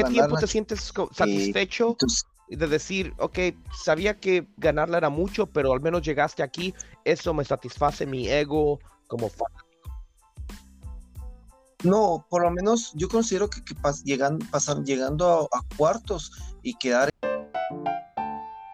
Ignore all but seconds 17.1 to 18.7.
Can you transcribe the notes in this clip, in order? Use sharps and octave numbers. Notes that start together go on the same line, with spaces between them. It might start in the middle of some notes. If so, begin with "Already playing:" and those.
D2 C5 D5
E5 F#5
D3 F3
F5 G5
D2 G5 A5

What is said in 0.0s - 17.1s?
tiempo te sientes satisfecho de decir, ok, sabía que ganarla era mucho, pero al menos llegaste aquí, eso me satisface mi ego como fan? No, por lo menos yo considero que, llegan, pasan, llegando a, cuartos y quedar